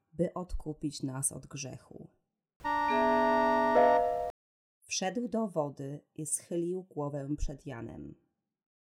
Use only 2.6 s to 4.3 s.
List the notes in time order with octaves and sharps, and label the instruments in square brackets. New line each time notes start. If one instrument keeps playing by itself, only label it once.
[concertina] D4 A#5
[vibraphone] B3 G#4 E5
[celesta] B4 D#5 F5